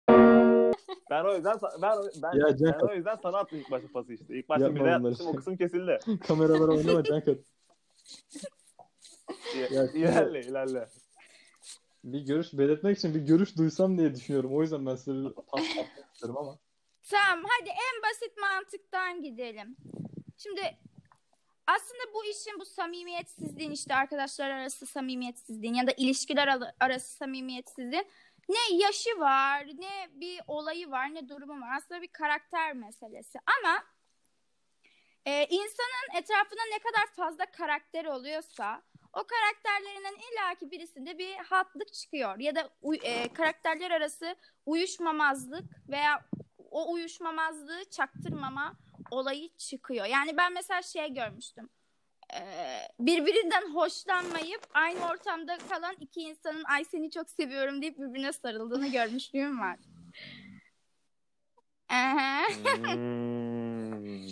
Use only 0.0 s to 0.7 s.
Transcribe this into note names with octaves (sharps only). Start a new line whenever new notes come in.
A#3 F#4 A#4 D#5